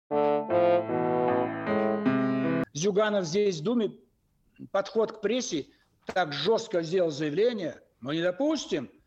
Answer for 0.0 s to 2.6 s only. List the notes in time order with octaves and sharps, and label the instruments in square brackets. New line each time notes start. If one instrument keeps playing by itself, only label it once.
[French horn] D3 [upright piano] A3
[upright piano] A2 [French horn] F3
[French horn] B2 [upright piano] E3
[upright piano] A1
[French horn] A2 [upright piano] G#3
[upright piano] C3
E3